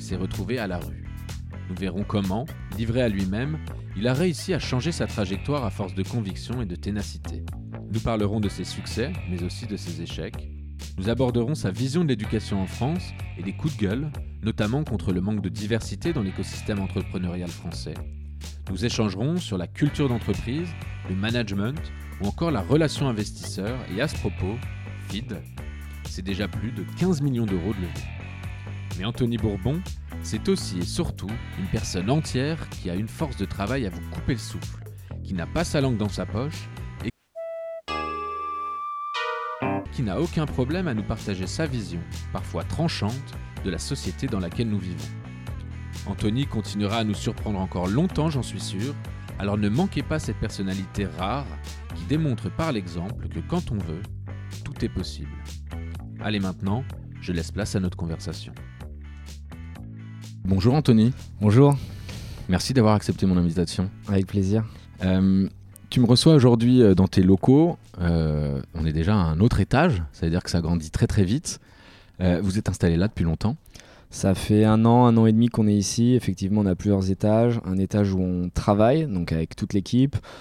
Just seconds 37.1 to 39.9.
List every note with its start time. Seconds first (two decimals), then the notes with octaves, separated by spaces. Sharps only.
37.36 E5
37.88 D#2 G#4 D6 E7
39.14 A#4 B4 D#5
39.62 G2 C3 G5